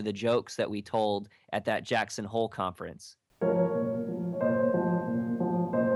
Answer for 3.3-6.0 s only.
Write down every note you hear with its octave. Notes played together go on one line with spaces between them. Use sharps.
F3 A#4 C#5
A#2
F3
C#5
A#2 C5 D#5
F3
A#2
F3
A#2 C5 D#5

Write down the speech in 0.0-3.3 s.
of the jokes that we told at that Jackson Hole conference.